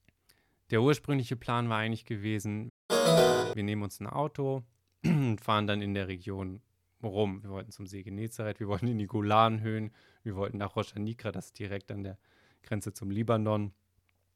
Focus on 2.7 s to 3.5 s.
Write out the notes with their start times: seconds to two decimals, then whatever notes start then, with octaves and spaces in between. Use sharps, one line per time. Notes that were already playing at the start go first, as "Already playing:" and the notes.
2.90 G#3 A#3 D#4 G#4 C#5
3.05 E3 E4 F5 D#6
3.17 G#2 B2 G#3 A#3 B4 G5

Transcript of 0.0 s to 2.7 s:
der ursprüngliche Plan war eigentlich gewesen,